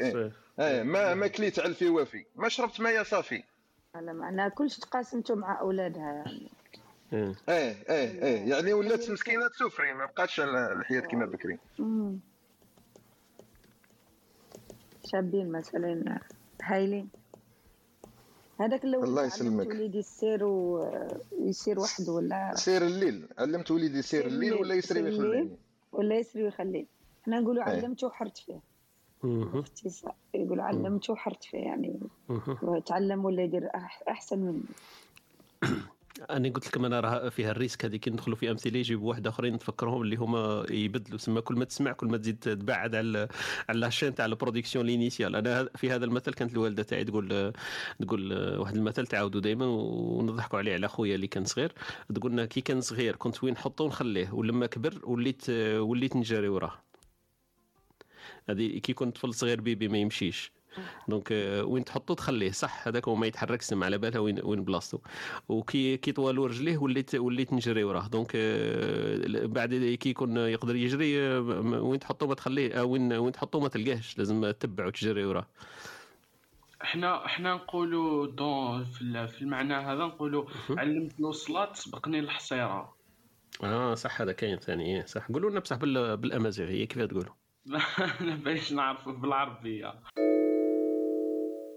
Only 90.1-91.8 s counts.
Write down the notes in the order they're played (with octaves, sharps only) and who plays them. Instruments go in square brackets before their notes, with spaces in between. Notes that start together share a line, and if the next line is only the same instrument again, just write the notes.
[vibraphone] D#4 F4 A4 B4 C#5 E5